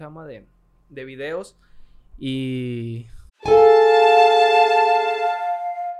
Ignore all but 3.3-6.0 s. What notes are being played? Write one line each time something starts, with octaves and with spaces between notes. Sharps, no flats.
G#4 A4 F5 G#5 A5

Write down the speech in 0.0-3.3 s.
llama? De, de videos. Y,